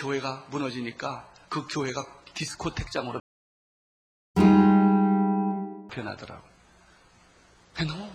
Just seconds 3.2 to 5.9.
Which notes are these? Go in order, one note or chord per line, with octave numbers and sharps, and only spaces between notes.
G3 G#3 D#4 F4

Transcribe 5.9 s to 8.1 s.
변하더라고요. 너무,